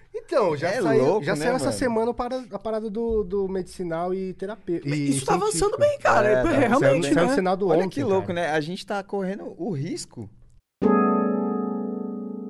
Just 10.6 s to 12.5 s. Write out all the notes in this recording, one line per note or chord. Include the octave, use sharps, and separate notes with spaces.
G3 A3 B3 C#4 G#4 A4